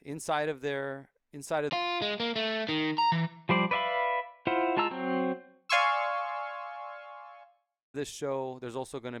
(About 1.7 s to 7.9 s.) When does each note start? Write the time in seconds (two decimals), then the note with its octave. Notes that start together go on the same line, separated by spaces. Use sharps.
1.73 F4
2.02 G#3
2.20 A#3
2.36 A3
2.69 D#3
2.98 A#5
3.12 E3
3.49 F3 G3 C5 D5
3.71 B4 D5 E5 F5 B5
4.47 E4 F4 C5 F#5
4.77 G#3 F4 A5 A#5 E6
4.91 F#3 C4 C5
5.69 D5 F5 G#5 C6 C#6 E6